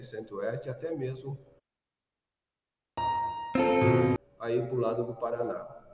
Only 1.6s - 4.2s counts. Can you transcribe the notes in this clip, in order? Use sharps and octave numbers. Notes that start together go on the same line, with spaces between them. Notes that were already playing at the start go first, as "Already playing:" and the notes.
A#5
C4 F4 A4
B2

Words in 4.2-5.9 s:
aí para o lado do Paraná.